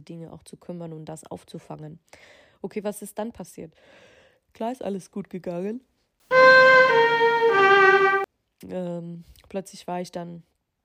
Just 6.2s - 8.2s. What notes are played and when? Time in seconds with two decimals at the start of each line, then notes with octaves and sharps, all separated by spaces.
6.34 C5
6.93 A#4
7.52 G4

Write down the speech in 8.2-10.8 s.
Ähm, plötzlich war ich dann